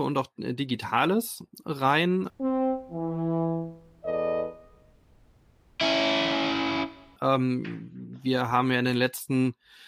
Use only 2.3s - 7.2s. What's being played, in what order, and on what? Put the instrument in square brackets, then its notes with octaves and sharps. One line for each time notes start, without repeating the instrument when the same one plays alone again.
[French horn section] C4
E3
E2 A4 B4 D5 D#5
[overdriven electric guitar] C#4 E4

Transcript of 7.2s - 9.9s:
Ähm, wir haben ja in den letzten